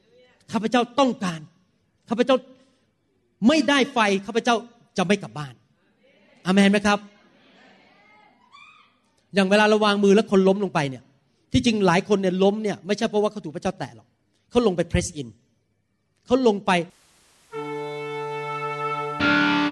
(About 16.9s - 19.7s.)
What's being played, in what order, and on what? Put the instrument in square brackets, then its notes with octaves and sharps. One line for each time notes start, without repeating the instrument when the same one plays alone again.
[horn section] D3 A4
[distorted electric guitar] D4 F5